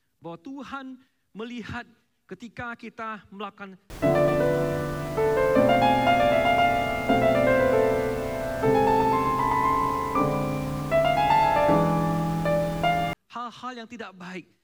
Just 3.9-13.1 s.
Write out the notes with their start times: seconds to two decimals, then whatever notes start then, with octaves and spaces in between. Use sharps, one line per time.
4.02 D3 F3 B3 E5
4.15 D5
4.28 D5
4.40 B4
5.17 A4
5.37 C5
5.55 B2 A3 C4 D5
5.69 F5
5.82 G#5
6.07 F5
6.20 D5
6.32 E5
6.45 F5
6.58 F5
7.09 B2 A3 C4 F5
7.22 E5
7.35 D5
7.47 C5
7.60 B4
7.73 A4
8.62 C3 G#3 C4 A4
8.74 G#5
8.87 A5
9.00 A5
9.13 C6
9.25 C6
9.39 B5
9.51 B5
9.64 C6
10.15 D3 G#3 C4 D6
10.91 E5
11.05 F5
11.17 G#5
11.30 A5
11.43 G#5
11.56 D5
11.68 E3 G#3 D4
12.45 D5
12.83 F5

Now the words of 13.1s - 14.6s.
hal-hal yang tidak baik,